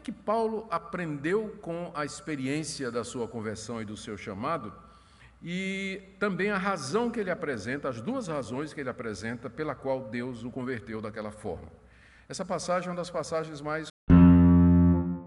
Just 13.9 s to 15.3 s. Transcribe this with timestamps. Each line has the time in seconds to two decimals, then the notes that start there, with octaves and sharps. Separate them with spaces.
14.10 F2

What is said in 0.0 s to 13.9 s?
que Paulo aprendeu com a experiência da sua conversão e do seu chamado, e também a razão que ele apresenta, as duas razões que ele apresenta pela qual Deus o converteu daquela forma. Essa passagem é uma das passagens mais